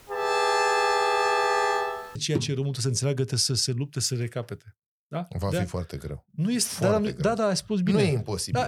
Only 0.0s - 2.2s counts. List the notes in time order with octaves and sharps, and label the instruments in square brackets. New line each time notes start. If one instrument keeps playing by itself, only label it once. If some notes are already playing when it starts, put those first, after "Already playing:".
[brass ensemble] G4 G#4 B4 E5 A5